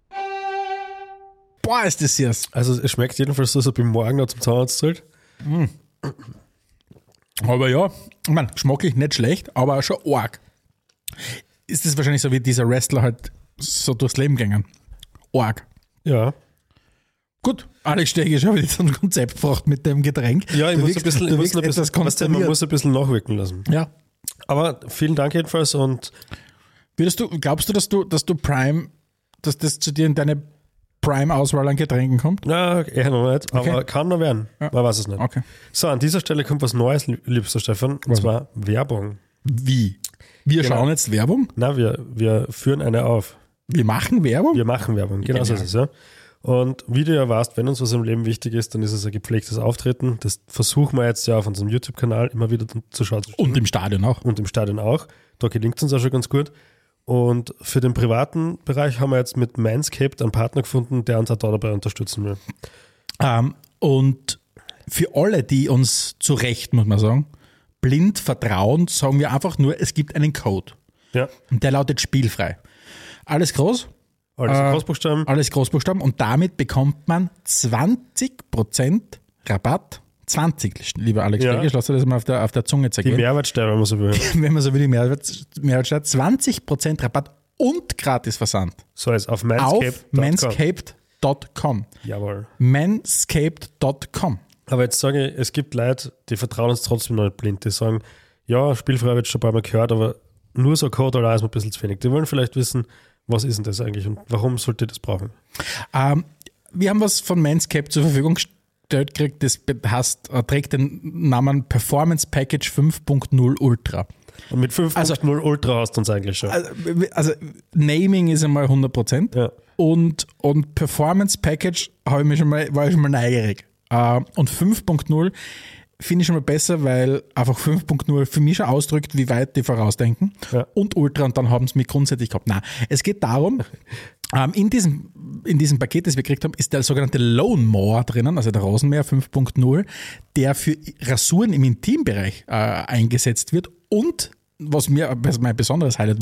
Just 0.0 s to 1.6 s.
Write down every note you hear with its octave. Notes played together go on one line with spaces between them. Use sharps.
G4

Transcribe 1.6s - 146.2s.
Boah, ist das süß. Also es schmeckt jedenfalls so, als ob ich morgen noch zum Zahnarzt zahlt. Aber ja, ich meine, geschmacklich nicht schlecht, aber schon arg. Ist das wahrscheinlich so, wie dieser Wrestler halt so durchs Leben gegangen? Arg. Ja. Gut, Alex Stege schon wieder so ein Konzept gebracht mit dem Getränk. Ja, ich du muss wirkst, ein bisschen, ich muss ein bisschen, weißt du, man muss ein bisschen nachwirken lassen. Ja. Aber vielen Dank jedenfalls und Würdest du, glaubst du, dass du, dass du Prime, dass das zu dir in deine Prime-Auswahl an Getränken kommt? na, eher noch nicht, aber Okay. kann noch werden. Ja. Man weiß es nicht. Okay. So, an dieser Stelle kommt was Neues, liebster Stefan, und Was? zwar Werbung. Wie? Wir Genau. schauen jetzt Werbung? Na, wir, wir führen eine auf. Wir machen Werbung? Wir machen Werbung, genau so ist es, ja. Und wie du ja weißt, wenn uns was im Leben wichtig ist, dann ist es ein gepflegtes Auftreten. Das versuchen wir jetzt ja auf unserem YouTube-Kanal immer wieder zu schauen. Und im Stadion auch. und im Stadion auch. Da gelingt es uns auch schon ganz gut. Und für den privaten Bereich haben wir jetzt mit Manscaped einen Partner gefunden, der uns auch da dabei unterstützen will. Ähm, und für alle, die uns zu Recht, muss man sagen, blind vertrauen, sagen wir einfach nur, es gibt einen Code. Ja, Und der lautet spielfrei. Alles groß, alles Äh, Großbuchstaben. alles Großbuchstaben und damit bekommt man 20% Rabatt. 20, lieber Alex Ja. Stegisch, lass dir das mal auf der, auf der Zunge Die zergehen. Mehrwertsteuer, wenn man so will. Wenn man so will, die Mehrwert, Mehrwertsteuer, 20% Rabatt und gratis Versand So ist auf auf manscaped.com. manscaped.com. Jawohl. manscaped.com. Aber jetzt sage ich, es gibt Leute, die vertrauen uns trotzdem noch nicht blind. Die sagen, ja, spielfrei habe ich schon ein paar Mal gehört, aber nur so Code allein ist mir ein bisschen zu wenig. Die wollen vielleicht wissen, was ist denn das eigentlich und warum sollte ich das brauchen? Ähm, wir haben was von Manscaped zur Verfügung gestellt gekriegt, das heißt, äh, trägt den Namen Performance Package 5.0 Ultra. Und mit 5.0 Also- Ultra hast du uns eigentlich schon. Also, also Naming ist einmal 100%. Ja. Und, und Performance Package ich schon mal, war ich schon mal neugierig. Äh, und 5.0 finde ich schon mal besser, weil einfach 5.0 für mich schon ausdrückt, wie weit die vorausdenken. Ja. Und Ultra und dann haben sie mich grundsätzlich gehabt. Nein, es geht darum, ähm, in, diesem, in diesem Paket, das wir gekriegt haben, ist der sogenannte Lone Mower drinnen, also der Rasenmäher 5.0, der für Rasuren im Intimbereich äh, eingesetzt wird und was mir was mein besonderes Highlight